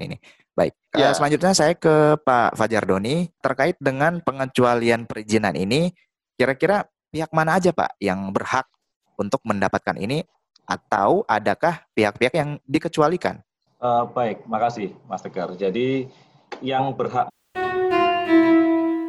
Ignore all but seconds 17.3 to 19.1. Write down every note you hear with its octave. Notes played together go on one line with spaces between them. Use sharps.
F#4
F4
E4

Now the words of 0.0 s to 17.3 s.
ini. Baik, yeah. uh, selanjutnya saya ke Pak Fajar Doni terkait dengan pengecualian perizinan ini, kira-kira pihak mana aja Pak yang berhak untuk mendapatkan ini atau adakah pihak-pihak yang dikecualikan? Uh, baik, makasih Mas Tegar. Jadi yang berhak